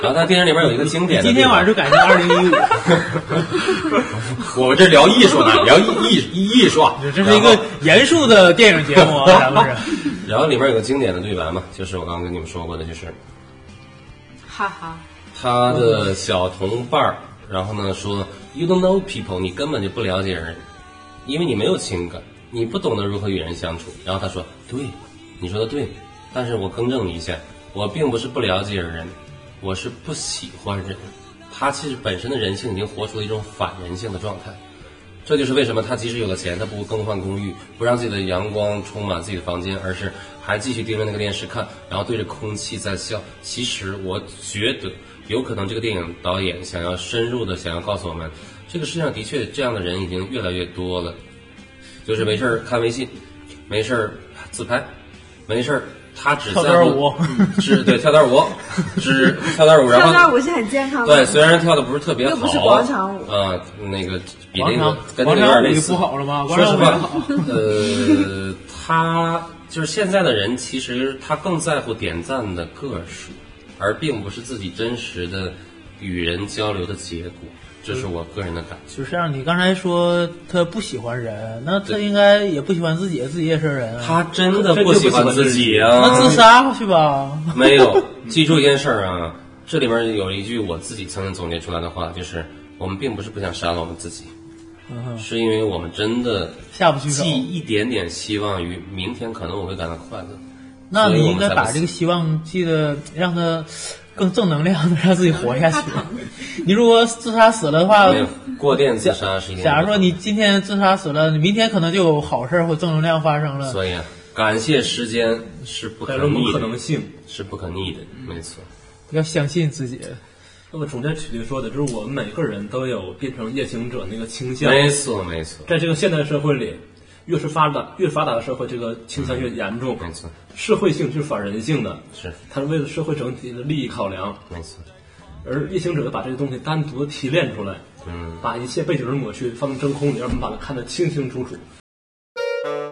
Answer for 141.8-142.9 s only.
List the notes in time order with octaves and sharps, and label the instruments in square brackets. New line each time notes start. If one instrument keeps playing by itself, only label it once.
[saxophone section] A#4 [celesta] B4 C#5
[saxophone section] D3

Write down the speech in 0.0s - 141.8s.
然后他电影里面有一个经典的，今天晚上就改成二零一五，我们这聊艺术呢，聊艺艺艺术啊，这是一个严肃的电影节目啊，咱们是。然后里面有个经典的对白嘛，就是我刚刚跟你们说过的，就是哈哈，他的小同伴儿，然后呢说，You don't know people，你根本就不了解人，因为你没有情感，你不懂得如何与人相处。然后他说，对，你说的对，但是我更正一下，我并不是不了解人，我是不喜欢人。他其实本身的人性已经活出了一种反人性的状态。这就是为什么他即使有了钱，他不更换公寓，不让自己的阳光充满自己的房间，而是还继续盯着那个电视看，然后对着空气在笑。其实我觉得，有可能这个电影导演想要深入的想要告诉我们，这个世界上的确这样的人已经越来越多了，就是没事儿看微信，没事儿自拍，没事儿他只跳在乎段舞，只对跳段舞，只 跳段舞，然后跳段舞是很健康的。对，虽然跳的不是特别好，又不是广场舞啊、那个比那个跟那个有点类似。不好了吗？广说实话场舞也好，，呃，他就是现在的人，其实他更在乎点赞的个数，而并不是自己真实的与人交流的结果。这是我个人的感觉。就是让你刚才说他不喜欢人，那他应该也不喜欢自己，自己也是人啊。他真的不喜欢自己啊！那自杀去吧。没有， 记住一件事儿啊，这里面有一句我自己曾经总结出来的话，就是我们并不是不想杀了我们自己，嗯，是因为我们真的下不去手寄一点点希望于明天可能我会感到快乐。那你应该把这个希望记得让他更正能量的，让自己活下去。你如果自杀死了的话过电自杀是。假如说你今天自杀死了，你明天可能就有好事儿或正能量发生了。所以啊，感谢时间是不可逆的，可能性。是不可逆的，没错。要相信自己。那么中间曲迪说的，就是我们每个人都有变成夜行者那个倾向。没错，没错，在这个现代社会里，越是发达越发达的社会，这个倾向越严重。没错，社会性就是反人性的，是它是为了社会整体的利益考量。没错。而夜行者把这个东西单独的提炼出来，嗯，把一切背景抹去，放到真空里，让我们把它看得清清楚楚，